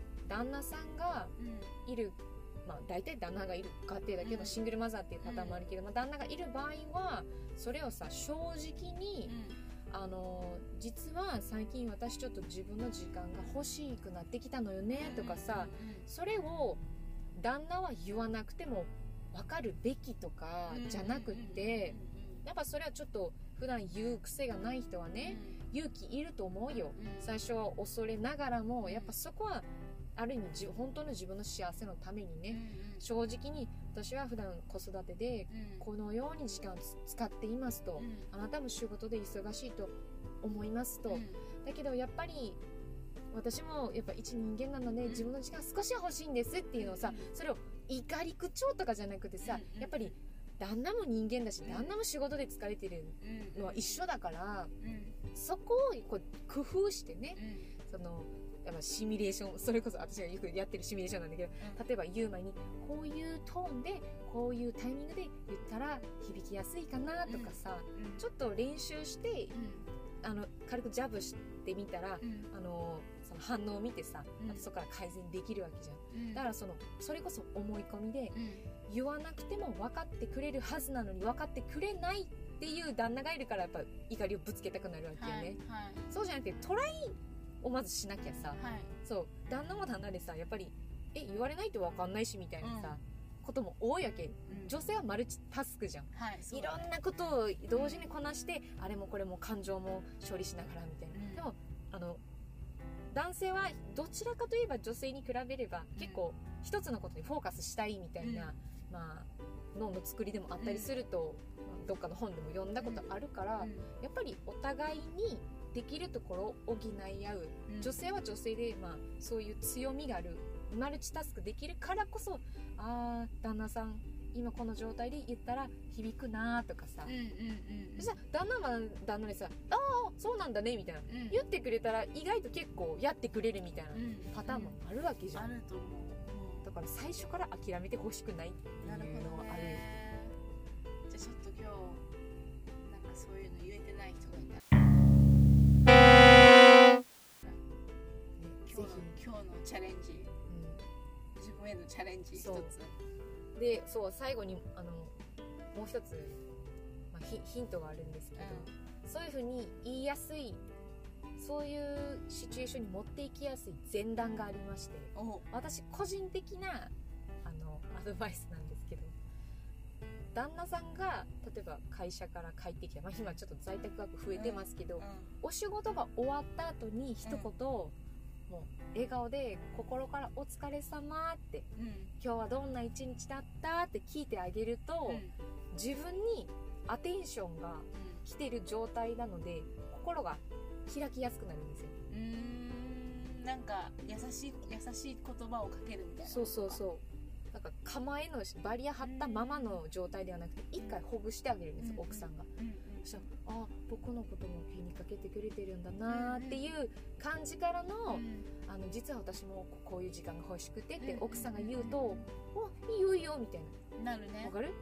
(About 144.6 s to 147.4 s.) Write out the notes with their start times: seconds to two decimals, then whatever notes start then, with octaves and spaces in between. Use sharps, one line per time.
144.72 C#2 A2
145.86 B3 C4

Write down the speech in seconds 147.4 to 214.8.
ね今日ぜの今日のチャレンジ。ひ、自分へのチャレンジ一つ。でそう最後にあのもう一つ、まあ、ヒヒントがあるんですけど、そういうふうに言いやすいそういうシチュエーションに持っていきやすい前段がありましてお。私個人的なあのアドバイスなんですけど旦那さんが例えば会社から帰ってきた、まあ、今ちょっと在宅学増えてますけど、うん。お仕事が終わった後に一言、もう笑顔で心から「お疲れ様ってうん「今日はどんな一日だった?」って聞いてあげると、うん。自分にアテンションが来てる状態なので心が開きやすくなるんですよ。うんうーん。なんか優しい優しい言葉をかけるみたいな。そうそうそう。なんか構えのバリア張ったままの状態ではなくて一回ほぐしてあげるんですよ、うん。奥さんが。うんしたらあ僕のことも気にかけてくれてるんだなっていう感じからの,、うん。あの実は私もこういう時間が欲しくてってうん奥さんが言うと「おいいよいいよ」みたいな。るね。なわかる？